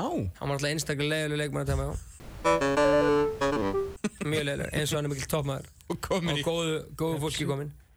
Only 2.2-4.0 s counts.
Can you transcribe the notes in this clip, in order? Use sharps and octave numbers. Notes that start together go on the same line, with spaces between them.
E3 D5
C#3
D3 D5
C#5
D5
B4
A4
C#3
D3
A2
G2
G4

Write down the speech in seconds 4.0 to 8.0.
Mjög leiðileg, eins og hann er mikill toppmaður. Og komin og í góðu, góðu fólki komin